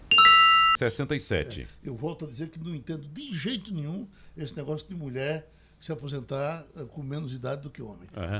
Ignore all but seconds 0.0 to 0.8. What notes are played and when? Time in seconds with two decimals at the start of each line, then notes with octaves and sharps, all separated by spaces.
0.11 F7
0.18 E6
0.25 B6